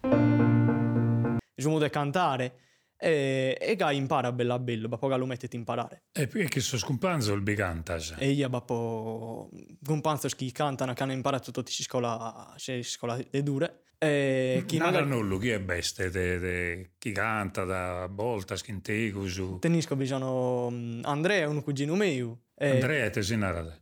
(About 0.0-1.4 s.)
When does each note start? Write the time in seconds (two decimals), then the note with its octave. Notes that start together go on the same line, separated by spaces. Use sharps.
0.04 C4
0.12 A#2 D4
0.39 A#2
0.68 A#2
0.96 A#2
1.24 A#2